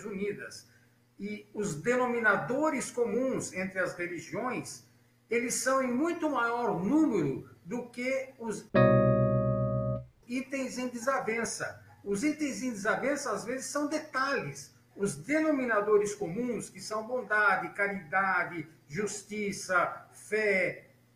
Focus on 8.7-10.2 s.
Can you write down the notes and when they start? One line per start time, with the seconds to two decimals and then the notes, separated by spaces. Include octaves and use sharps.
8.74 C2 B2 C#5 D#5 D#6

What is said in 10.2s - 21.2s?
itens em desavença. Os itens em desavença, às vezes, são detalhes os denominadores comuns, que são bondade, caridade, justiça, fé,